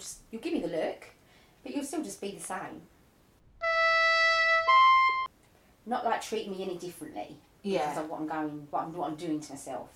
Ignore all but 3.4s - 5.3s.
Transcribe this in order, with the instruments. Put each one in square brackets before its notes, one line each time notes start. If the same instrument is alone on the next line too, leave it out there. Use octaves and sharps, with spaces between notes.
[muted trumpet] E5
[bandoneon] C6